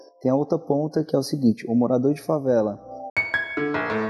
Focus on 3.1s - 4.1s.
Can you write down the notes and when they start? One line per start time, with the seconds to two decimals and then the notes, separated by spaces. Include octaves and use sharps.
3.17 C#7
3.34 G#6
3.57 D3
3.74 A#1
3.90 A2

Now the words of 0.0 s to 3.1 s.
Tem a outra ponta que é o seguinte: o morador de favela